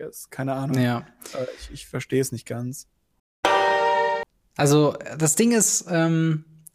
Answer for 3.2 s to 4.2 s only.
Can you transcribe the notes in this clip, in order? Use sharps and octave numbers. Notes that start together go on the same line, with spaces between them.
G3 A#4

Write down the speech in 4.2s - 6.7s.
Also, das Ding ist, ähm,